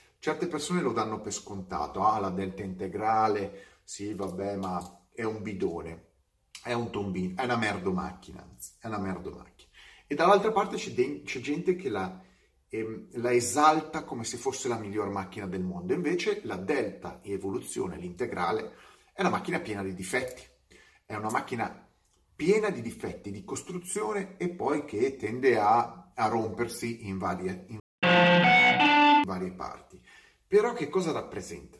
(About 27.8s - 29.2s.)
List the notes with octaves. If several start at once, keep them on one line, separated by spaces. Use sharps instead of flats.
F3
B1 F#5
D4